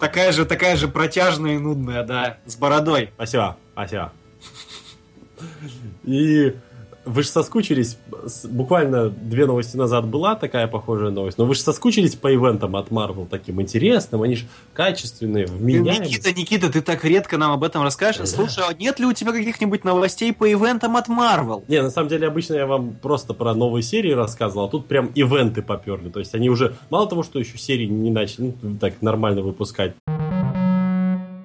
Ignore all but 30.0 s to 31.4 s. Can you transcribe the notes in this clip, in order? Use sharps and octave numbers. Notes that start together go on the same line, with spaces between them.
D#3
D#3
F#3
C3
F#3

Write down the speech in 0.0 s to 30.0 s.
Такая же, такая же протяжная и нудная, да, с бородой. Ася, Ася. И вы же соскучились, буквально две новости назад была такая похожая новость, но вы же соскучились по ивентам от Marvel таким интересным, они же качественные, вменяемые. Никита, Никита, ты так редко нам об этом расскажешь. Слушай, а нет ли у тебя каких-нибудь новостей по ивентам от Marvel? Не, на самом деле обычно я вам просто про новые серии рассказывал, а тут прям ивенты поперли. То есть они уже, мало того, что еще серии не начали ну, так нормально выпускать,